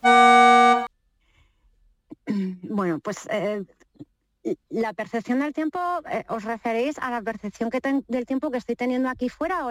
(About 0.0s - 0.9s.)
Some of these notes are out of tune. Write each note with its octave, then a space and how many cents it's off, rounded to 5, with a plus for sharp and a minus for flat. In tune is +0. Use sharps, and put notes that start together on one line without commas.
A#3 +30 F#5 +25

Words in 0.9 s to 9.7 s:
Bueno, pues eh, la percepción del tiempo, eh, ¿os referéis a la percepción que del tiempo que estoy teniendo aquí fuera o